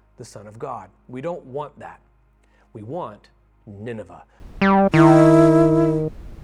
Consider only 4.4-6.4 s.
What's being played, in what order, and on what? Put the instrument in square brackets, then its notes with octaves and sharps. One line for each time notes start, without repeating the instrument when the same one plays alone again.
[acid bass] G3
[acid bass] D#3 [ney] E4